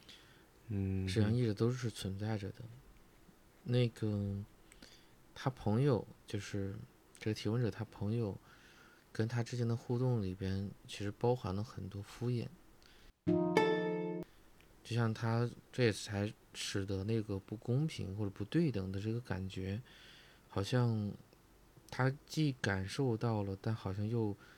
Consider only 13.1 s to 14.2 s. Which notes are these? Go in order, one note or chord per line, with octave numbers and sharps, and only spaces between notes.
F3 D#4 F4
A4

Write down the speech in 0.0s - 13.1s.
嗯，实际上一直都是存在着的。那个他朋友，就是这个提问者，他朋友跟他之间的互动里边，其实包含了很多敷衍。